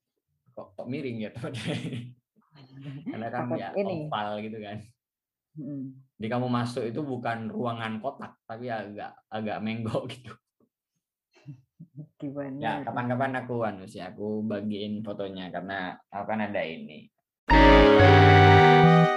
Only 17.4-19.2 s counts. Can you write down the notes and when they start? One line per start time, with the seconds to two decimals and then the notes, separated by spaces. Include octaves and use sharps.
17.51 G#1 G#2 C#4 D#4 G#4 D5 A#5
18.00 G2 D#3 G4 C#5 F#5
18.47 B3 A#5
18.84 E3 D#5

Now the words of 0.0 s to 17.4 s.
kok, kok miring ya karena kan ya ini. oval gitu kan hmm. di kamu masuk itu bukan ruangan kotak tapi agak agak menggok gitu Gimana? Ya, kapan-kapan aku anu sih, aku bagiin fotonya karena akan ada ini